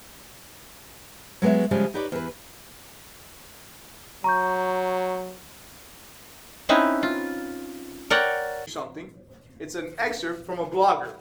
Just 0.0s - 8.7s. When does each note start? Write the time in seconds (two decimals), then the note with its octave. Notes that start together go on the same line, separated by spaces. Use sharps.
1.42 F#3 G#3 B3 C#5 E5
1.71 C#3 F3 G3 G#3 C#4
1.94 D#4 G4 B4 C#5 D5
2.12 E2 B4
4.24 F#3 A#5 C#6 G6
6.69 C4 C#4 D#4 E4 B4
7.03 F4
8.10 A#4 C#5 D5 F#5 G5